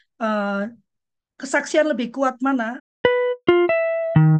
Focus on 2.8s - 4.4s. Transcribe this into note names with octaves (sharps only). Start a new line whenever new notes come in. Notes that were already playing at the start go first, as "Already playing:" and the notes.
B4
F4
E5
D#3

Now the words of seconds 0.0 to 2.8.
eh, kesaksian lebih kuat mana